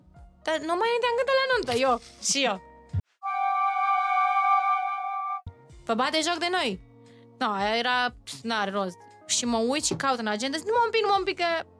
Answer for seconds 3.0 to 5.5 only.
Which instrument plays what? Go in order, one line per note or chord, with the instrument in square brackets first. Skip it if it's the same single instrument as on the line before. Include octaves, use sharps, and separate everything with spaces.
[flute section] F#5 G5 D6